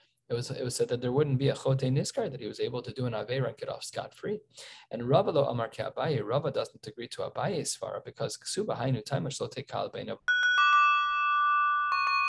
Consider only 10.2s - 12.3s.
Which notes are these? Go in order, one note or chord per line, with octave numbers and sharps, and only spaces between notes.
F#6
F#6
D6
D6
C#6
C#6